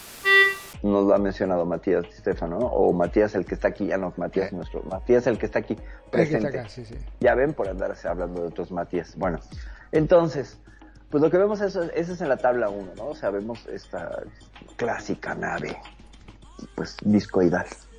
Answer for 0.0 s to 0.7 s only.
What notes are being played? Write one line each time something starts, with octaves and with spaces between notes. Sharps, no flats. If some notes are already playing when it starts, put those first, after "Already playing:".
G4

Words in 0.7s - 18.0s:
nos lo ha mencionado Matías Stefano, O Matías el que está aquí, ya no, Matías nuestro, Matías el que está aquí presente. Ya ven por andarse hablando de otros Matías. Bueno, entonces, pues lo que vemos es, esa es en la tabla 1, ¿no? O sea, vemos esta clásica nave, pues discoidal,